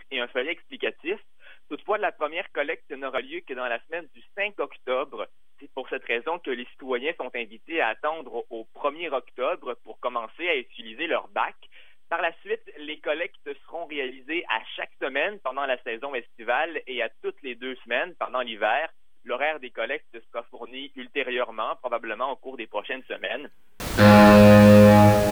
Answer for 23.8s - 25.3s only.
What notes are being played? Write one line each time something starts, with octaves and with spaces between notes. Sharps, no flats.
G#2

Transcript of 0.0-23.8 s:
et un feuillet explicatif. Toutefois, la première collecte n'aura lieu que dans la semaine du 5 octobre. C'est pour cette raison que les citoyens sont invités à attendre au 1er octobre pour commencer à utiliser leur bac. Par la suite, les collectes seront réalisées à chaque semaine pendant la saison estivale et à toutes les deux semaines pendant l'hiver. L'horaire des collectes sera fourni ultérieurement, probablement au cours des prochaines semaines.